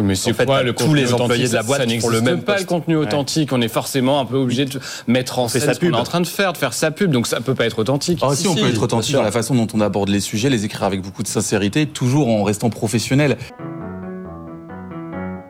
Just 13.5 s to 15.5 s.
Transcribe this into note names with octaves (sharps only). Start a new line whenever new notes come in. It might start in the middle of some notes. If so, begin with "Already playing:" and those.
Already playing: B3
C#3 E3
F#2 A3
F#3
E2
E3
F#2 B3
E3
F#2 C#4